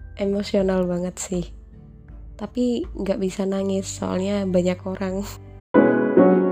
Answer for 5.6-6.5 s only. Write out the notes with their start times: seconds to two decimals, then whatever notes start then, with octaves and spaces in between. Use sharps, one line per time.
5.74 B2 G#3 C#4 E4 B4
6.17 F#3 C#4 F#4